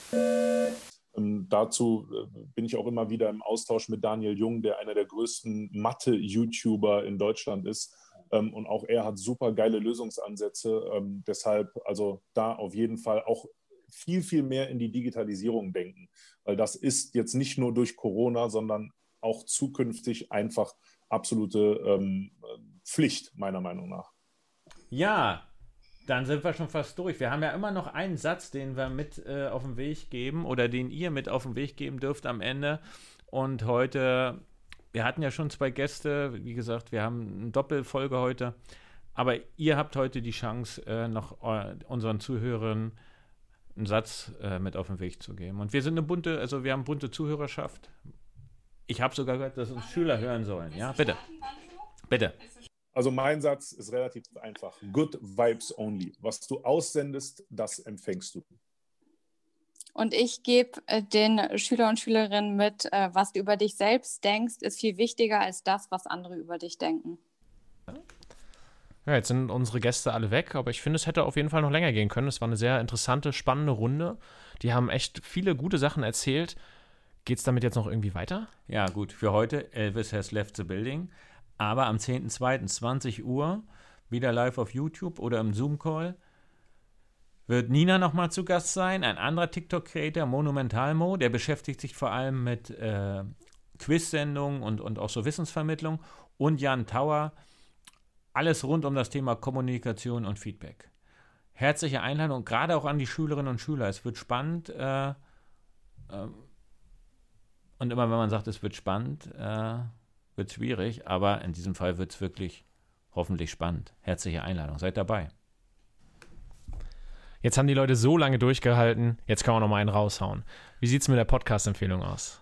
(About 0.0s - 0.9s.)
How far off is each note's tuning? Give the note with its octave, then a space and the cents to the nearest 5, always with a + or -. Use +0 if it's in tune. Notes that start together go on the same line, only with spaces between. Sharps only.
A#3 +0 B4 +35 D5 +0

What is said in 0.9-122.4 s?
Ähm, dazu äh, bin ich auch immer wieder im Austausch mit Daniel Jung, der einer der größten Mathe-YouTuber in Deutschland ist. Ähm, und auch er hat super geile Lösungsansätze. Ähm, deshalb also da auf jeden Fall auch viel, viel mehr in die Digitalisierung denken, weil das ist jetzt nicht nur durch Corona, sondern auch zukünftig einfach absolute ähm, Pflicht, meiner Meinung nach. Ja, dann sind wir schon fast durch. Wir haben ja immer noch einen Satz, den wir mit äh, auf den Weg geben oder den ihr mit auf den Weg geben dürft am Ende. Und heute, wir hatten ja schon zwei Gäste, wie gesagt, wir haben eine Doppelfolge heute. Aber ihr habt heute die Chance, äh, noch äh, unseren Zuhörern einen Satz äh, mit auf den Weg zu geben. Und wir sind eine bunte, also wir haben bunte Zuhörerschaft. Ich habe sogar gehört, dass uns Schüler hören sollen. Ja, bitte. Bitte. Also mein Satz ist relativ einfach. Good vibes only. Was du aussendest, das empfängst du. Und ich gebe äh, den Schüler und Schülerinnen mit, äh, was du über dich selbst denkst, ist viel wichtiger als das, was andere über dich denken. Ja, jetzt sind unsere Gäste alle weg, aber ich finde, es hätte auf jeden Fall noch länger gehen können. Es war eine sehr interessante, spannende Runde. Die haben echt viele gute Sachen erzählt. Geht es damit jetzt noch irgendwie weiter? Ja, gut. Für heute, Elvis has left the building. Aber am 10.02., 20 Uhr, wieder live auf YouTube oder im Zoom-Call, wird Nina nochmal zu Gast sein. Ein anderer TikTok-Creator, Monumentalmo, der beschäftigt sich vor allem mit äh, Quiz-Sendungen und, und auch so Wissensvermittlung. Und Jan Tauer, alles rund um das Thema Kommunikation und Feedback. Herzliche Einladung, gerade auch an die Schülerinnen und Schüler. Es wird spannend. Äh, äh, und immer wenn man sagt, es wird spannend, äh, wird schwierig. Aber in diesem Fall wird es wirklich hoffentlich spannend. Herzliche Einladung. Seid dabei. Jetzt haben die Leute so lange durchgehalten, jetzt kann man noch mal einen raushauen. Wie sieht es mit der Podcast-Empfehlung aus?